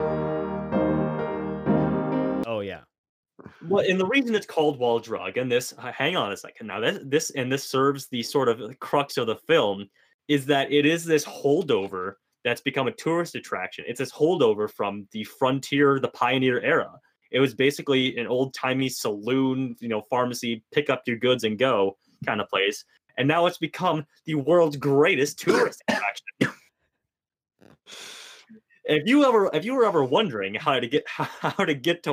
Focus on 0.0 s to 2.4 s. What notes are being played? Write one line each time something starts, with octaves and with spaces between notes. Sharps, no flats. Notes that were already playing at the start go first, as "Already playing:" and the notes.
Already playing: D#2 D#3 G3 A#3 D#4 A#4
D#2 D#3 G3 A#3 D#4 C5
A#4
D#2 D#3 G3 A#3 C4 D#4
C4